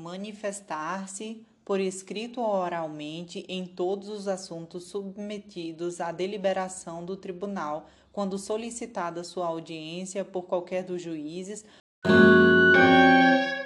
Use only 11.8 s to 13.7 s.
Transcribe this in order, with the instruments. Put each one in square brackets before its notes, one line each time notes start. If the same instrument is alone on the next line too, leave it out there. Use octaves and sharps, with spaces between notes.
[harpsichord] F#2 C#4 [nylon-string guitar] F3 G#3 A#3 [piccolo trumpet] F#6
[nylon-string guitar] F3 C4 D5 [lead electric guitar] C#5 [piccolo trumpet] G5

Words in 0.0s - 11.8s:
Manifestar-se por escrito ou oralmente em todos os assuntos submetidos à deliberação do tribunal, quando solicitada sua audiência por qualquer dos juízes